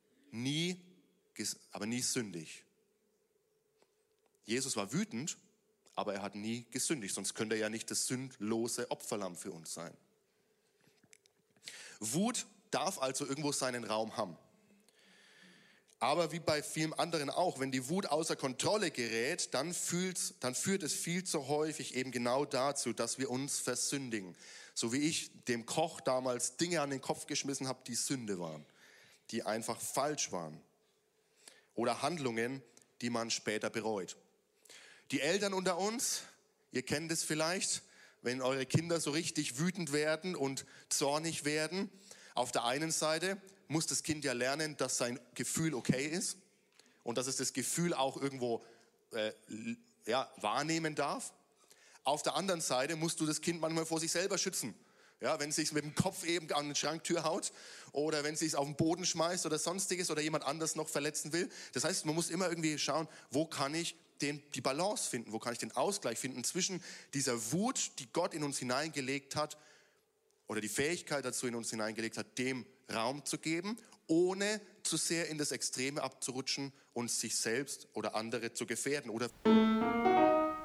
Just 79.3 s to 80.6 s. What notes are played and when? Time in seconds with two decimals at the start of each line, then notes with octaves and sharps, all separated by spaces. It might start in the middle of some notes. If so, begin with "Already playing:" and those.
79.45 A3
79.81 A#3
80.05 F#4
80.17 D#4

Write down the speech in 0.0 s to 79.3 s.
nie, aber nie sündig. Jesus war wütend, aber er hat nie gesündigt, sonst könnte er ja nicht das sündlose Opferlamm für uns sein. Wut darf also irgendwo seinen Raum haben. Aber wie bei vielen anderen auch, wenn die Wut außer Kontrolle gerät, dann, dann führt es viel zu häufig eben genau dazu, dass wir uns versündigen. So wie ich dem Koch damals Dinge an den Kopf geschmissen habe, die Sünde waren, die einfach falsch waren. Oder Handlungen, die man später bereut. Die Eltern unter uns, ihr kennt es vielleicht, wenn eure Kinder so richtig wütend werden und zornig werden. Auf der einen Seite muss das Kind ja lernen, dass sein Gefühl okay ist und dass es das Gefühl auch irgendwo äh, ja, wahrnehmen darf. Auf der anderen Seite musst du das Kind manchmal vor sich selber schützen. Ja, wenn es sich mit dem Kopf eben an die Schranktür haut oder wenn es sich auf den Boden schmeißt oder sonstiges oder jemand anders noch verletzen will. Das heißt, man muss immer irgendwie schauen, wo kann ich den, die Balance finden, wo kann ich den Ausgleich finden zwischen dieser Wut, die Gott in uns hineingelegt hat oder die Fähigkeit dazu in uns hineingelegt hat, dem Raum zu geben, ohne zu sehr in das Extreme abzurutschen und sich selbst oder andere zu gefährden oder